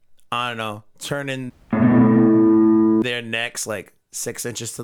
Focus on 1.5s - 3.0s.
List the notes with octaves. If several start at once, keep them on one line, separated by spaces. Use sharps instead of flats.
A2
B2
A2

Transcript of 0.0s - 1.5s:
I don't know, turning